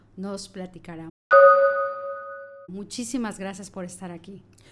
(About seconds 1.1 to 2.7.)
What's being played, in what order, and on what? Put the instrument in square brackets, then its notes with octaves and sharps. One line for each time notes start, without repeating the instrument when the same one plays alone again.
[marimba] C#5 D#6 F#6